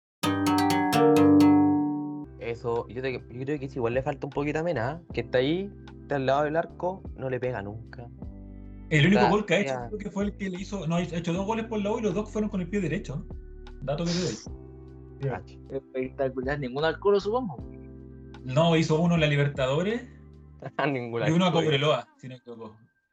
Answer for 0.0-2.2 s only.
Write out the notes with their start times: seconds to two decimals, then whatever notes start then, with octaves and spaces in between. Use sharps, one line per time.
0.23 G2 D#4
0.46 F#3
0.58 G4
0.70 F#3
0.93 D3 A#3
1.16 G2
1.40 F#3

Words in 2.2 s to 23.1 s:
Eso, yo, te- yo creo que sí, igual le falta un poquito a Mena, ¿eh? que está ahí, está al lado del arco, no le pega nunca. El único gol que ha hecho ya. creo que fue el que le hizo, no, ha hecho dos goles por la U y los dos fueron con el pie derecho. Dato que te doy. Cacho. Espectacular. Ningún alcohol, supongo. No, hizo uno en la Libertadores Ninguna y uno a. Cobreloa, si no me equivoco.